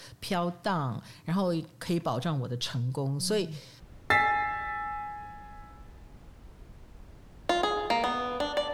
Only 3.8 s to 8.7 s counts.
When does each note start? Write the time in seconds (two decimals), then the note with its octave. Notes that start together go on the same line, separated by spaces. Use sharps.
4.10 G#5 E6 A6 B6 C7
7.49 F4
7.63 G#4
7.90 A#3
8.04 B3
8.40 D4
8.57 D5